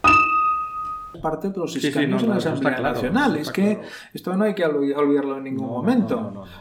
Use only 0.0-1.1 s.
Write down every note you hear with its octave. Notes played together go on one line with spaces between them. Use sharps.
D#6 E7